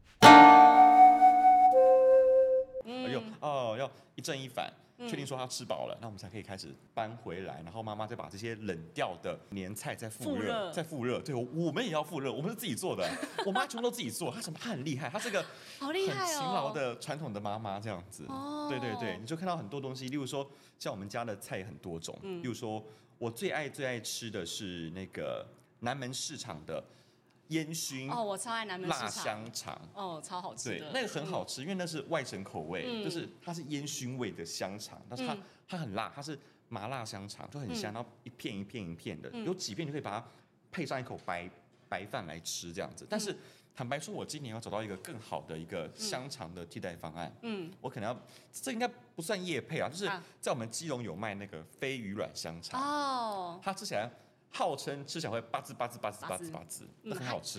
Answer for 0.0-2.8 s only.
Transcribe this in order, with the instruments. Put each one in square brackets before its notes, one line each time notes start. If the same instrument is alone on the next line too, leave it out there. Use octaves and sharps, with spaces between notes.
[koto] A#3 D4 D#4 [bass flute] F#5
[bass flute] C5